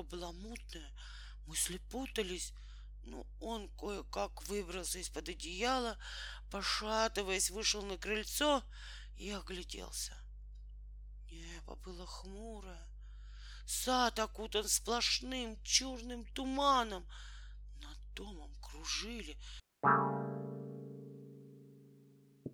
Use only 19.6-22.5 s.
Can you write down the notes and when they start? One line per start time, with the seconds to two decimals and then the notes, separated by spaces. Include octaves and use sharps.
19.83 C#3 G3 A3 A#3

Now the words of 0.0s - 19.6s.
была мутная, мысли путались, но он кое-как выбрался из-под одеяла, пошатываясь, вышел на крыльцо и огляделся. Небо было хмурое, сад окутан сплошным черным туманом. Над домом кружили